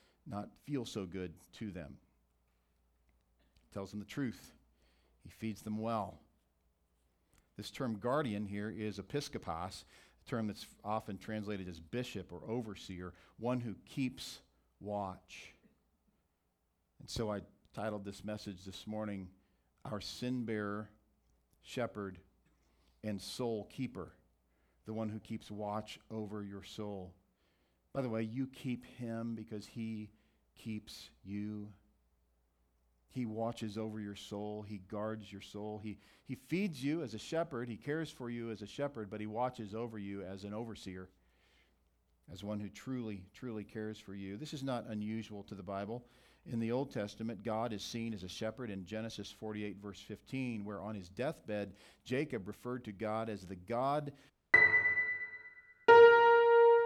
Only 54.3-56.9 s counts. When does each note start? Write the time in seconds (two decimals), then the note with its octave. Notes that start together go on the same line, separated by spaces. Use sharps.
54.54 B6
55.88 A#4